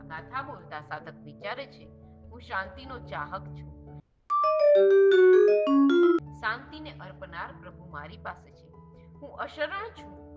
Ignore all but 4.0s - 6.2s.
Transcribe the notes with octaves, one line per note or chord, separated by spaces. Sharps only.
D6
D#5
D5
G4
G4
F#4
G#4
D#5
C#4
F4
E4